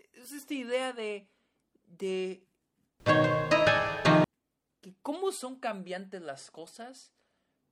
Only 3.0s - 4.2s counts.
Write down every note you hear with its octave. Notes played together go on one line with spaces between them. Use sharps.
B2 D#3 C5 C#5
C5
E4 D#5 A#5
G#4 A4 D5 G5 G#5
C3 D#3 F3 A#3 C4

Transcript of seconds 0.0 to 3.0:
es esta idea de, de